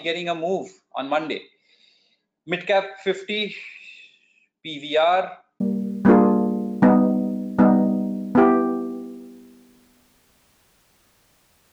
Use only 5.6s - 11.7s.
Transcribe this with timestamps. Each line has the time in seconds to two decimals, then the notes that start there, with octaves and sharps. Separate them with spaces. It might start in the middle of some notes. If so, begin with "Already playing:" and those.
Already playing: G3 A#3
6.05 G3 A#3 D4 F4 G#4
6.82 G3 B3 D#4
7.59 G3 B3 D#4
8.35 B3 E4 G4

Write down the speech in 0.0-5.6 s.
getting a move on Monday? Midcap 50, PVR,